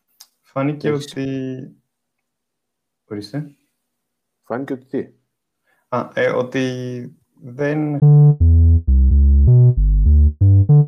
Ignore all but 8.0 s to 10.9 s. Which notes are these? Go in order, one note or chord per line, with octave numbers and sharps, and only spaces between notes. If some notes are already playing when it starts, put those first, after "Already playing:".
D3
E2
C2
C#2
B2
G1
D2
G2
D3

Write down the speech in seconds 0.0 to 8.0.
φάνηκε ότι... Ορίστε. Φάνηκε ότι τι; Α, ε, ότι δεν